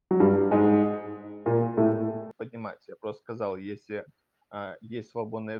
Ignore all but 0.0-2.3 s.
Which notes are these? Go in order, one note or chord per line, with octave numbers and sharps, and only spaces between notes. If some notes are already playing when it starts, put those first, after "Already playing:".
F#3
G2 G3
G#2 G#3
A#2 A#3
A2 A3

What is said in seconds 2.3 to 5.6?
поднимать. Я просто сказал, если а, есть свободное